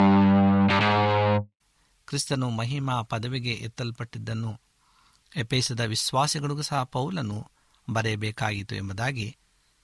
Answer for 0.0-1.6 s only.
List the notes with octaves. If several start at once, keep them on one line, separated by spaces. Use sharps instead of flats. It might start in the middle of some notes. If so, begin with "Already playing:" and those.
Already playing: G2
G2
G#2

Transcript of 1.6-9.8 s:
ಕ್ರಿಸ್ತನು ಮಹಿಮಾ ಪದವಿಗೆ ಎತ್ತಲ್ಪಟ್ಟಿದ್ದನ್ನು ಎಪೇಸದ ವಿಶ್ವಾಸಿಗಳಿಗೂ ಸಹ ಪೌಲನು ಬರೆಯಬೇಕಾಯಿತು ಎಂಬುದಾಗಿ